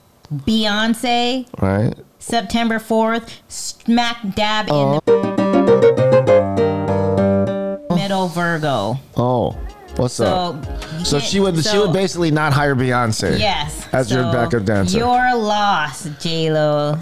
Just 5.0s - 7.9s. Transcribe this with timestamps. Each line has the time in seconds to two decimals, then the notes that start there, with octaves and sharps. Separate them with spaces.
5.07 G3 G4 A#4
5.23 D#4 G4
5.38 G3 D#4 G4
5.53 C#4 F4
5.67 C3 G4 A#4
5.82 A#4 C#5
5.97 C3 C5 D#5
6.12 G#4 C5
6.27 G2 G#4 C5
6.57 D#3 G4 A#4
6.88 G2
7.17 G3
7.47 G3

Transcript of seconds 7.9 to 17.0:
the middle, Virgo. Oh, what's So, up? So she would she would basically not hire Beyonce. Yes, as your backup dancer. Your loss, J Lo.